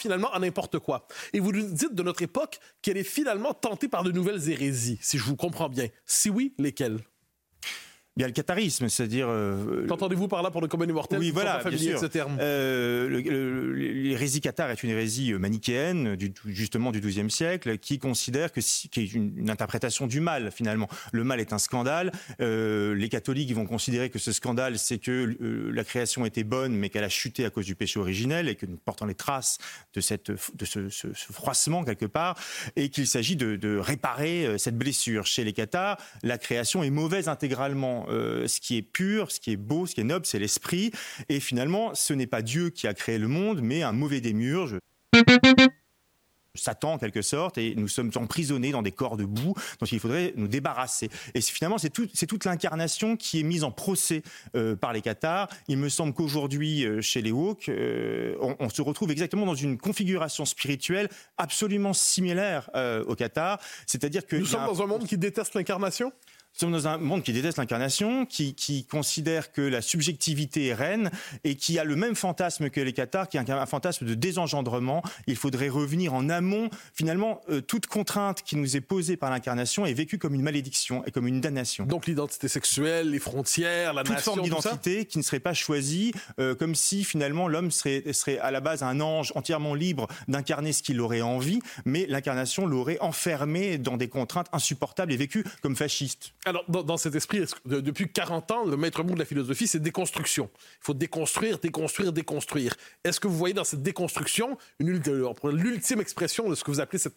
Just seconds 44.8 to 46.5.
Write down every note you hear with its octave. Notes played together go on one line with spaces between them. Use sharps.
A#3
B3
C4
C4